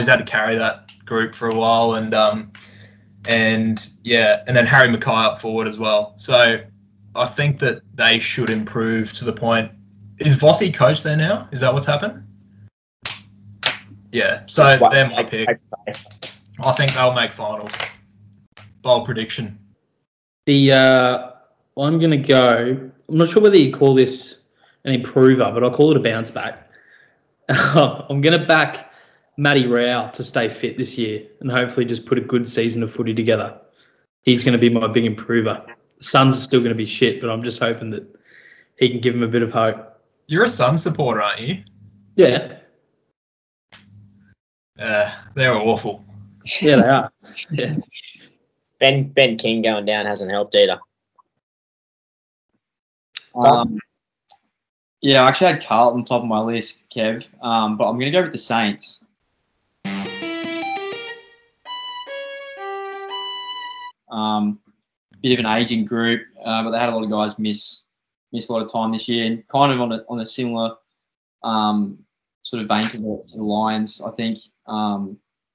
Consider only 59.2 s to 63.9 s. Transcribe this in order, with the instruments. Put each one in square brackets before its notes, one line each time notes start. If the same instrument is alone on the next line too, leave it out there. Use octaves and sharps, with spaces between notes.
[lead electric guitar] G2
A#4
E4
E4
G5
G4
A#4
[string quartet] B5
C#5
G4
B5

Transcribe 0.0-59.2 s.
He's had to carry that group for a while, and um, and yeah, and then Harry McKay up forward as well. So I think that they should improve to the point. Is Vossi coach there now? Is that what's happened? Yeah. So What- they're my I- pick. I- I think they'll make finals. Bold prediction. The uh, I'm going to go. I'm not sure whether you call this an improver, but I'll call it a bounce back. I'm going to back Matty Rowell to stay fit this year and hopefully just put a good season of footy together. He's going to be my big improver. Suns are still going to be shit, but I'm just hoping that he can give him a bit of hope. You're a Sun supporter, aren't you? Yeah, Uh, they're awful. yeah, they are. Yeah. Ben Ben King going down hasn't helped either. Um, yeah, I actually had Carlton top of my list, Kev, um, but I'm going to go with the Saints.